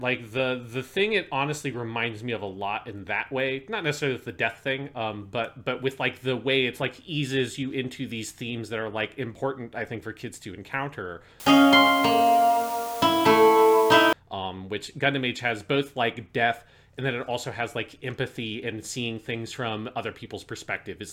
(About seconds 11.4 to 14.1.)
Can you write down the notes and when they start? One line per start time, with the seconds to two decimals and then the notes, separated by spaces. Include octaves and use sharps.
11.46 C#4 D#5 F5
11.73 C6
12.04 A#3
13.02 E4
13.25 A3 E4
13.90 D#4 E4 E5